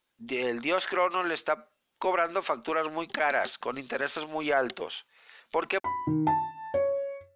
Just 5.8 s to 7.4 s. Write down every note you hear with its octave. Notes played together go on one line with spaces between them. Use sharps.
B5
D#3
A5
C#5